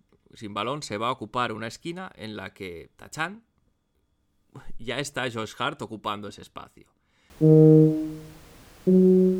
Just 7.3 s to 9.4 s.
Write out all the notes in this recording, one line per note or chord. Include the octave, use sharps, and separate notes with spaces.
D#3
F#3